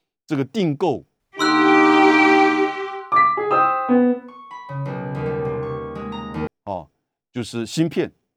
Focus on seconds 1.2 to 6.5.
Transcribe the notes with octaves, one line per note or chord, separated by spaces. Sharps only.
D3 A#3 D#4 G4 C6 E6 F#6
D6 B6
G#4
C5 G5 D#6 E6
B3
C#6
B5
C#3
B1
D#2
G3
C3
C#6
G#3
A#5
D#2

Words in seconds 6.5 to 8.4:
哦，就是芯片